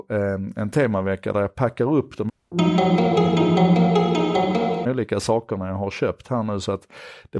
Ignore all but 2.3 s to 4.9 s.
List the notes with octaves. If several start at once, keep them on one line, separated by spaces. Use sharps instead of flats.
F3
F#3 D#4
F#3
F3
A#3
E3
G#4
F3 D#4
F#3
A#3
G#4
D#4
F#3
A#3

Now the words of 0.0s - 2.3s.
eh, en temavecka där jag packar upp de